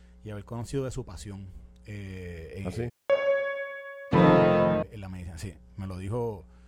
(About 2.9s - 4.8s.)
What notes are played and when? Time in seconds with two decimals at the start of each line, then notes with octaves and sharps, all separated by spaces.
3.10 C#5
4.12 F1 D#3 F3 A4 B5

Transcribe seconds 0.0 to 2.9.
y haber conocido de su pasión eh, en, ¿Ah, sí?